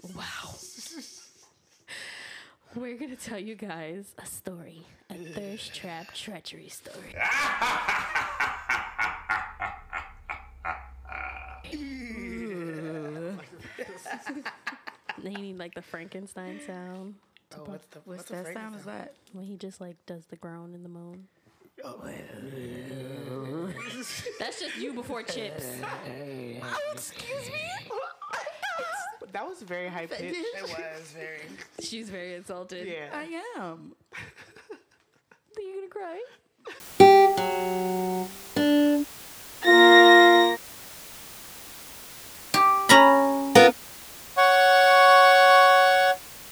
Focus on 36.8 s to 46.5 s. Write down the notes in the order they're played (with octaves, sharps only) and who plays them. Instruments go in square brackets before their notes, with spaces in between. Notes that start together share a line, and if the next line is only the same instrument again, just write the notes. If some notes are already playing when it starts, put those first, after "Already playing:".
[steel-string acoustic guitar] G4
F#3
D4
[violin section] A#3 A#6 [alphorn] F4
[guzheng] G4
C#4 A#5 B5
[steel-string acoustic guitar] B3 F4 A#4
[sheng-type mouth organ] C#5 F#5 C#6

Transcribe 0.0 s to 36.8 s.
Wow. We're gonna tell you guys a story, a thirst trap treachery story. Then you need like the Frankenstein sound Oh, what's the What's what's the that sound? Is that? when he just like does the groan in the moan. Oh, That's just you before chips. oh, excuse me. That was very high pitched. it was very. She's very insulted. Yeah. I am. Are you gonna cry?